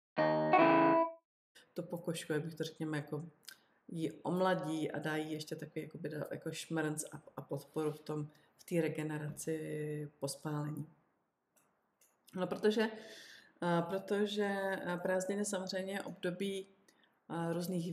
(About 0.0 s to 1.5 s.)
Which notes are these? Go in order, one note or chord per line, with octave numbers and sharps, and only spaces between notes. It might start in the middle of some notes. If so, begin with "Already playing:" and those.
D#2 D#4
F#4
C#3 E3 E4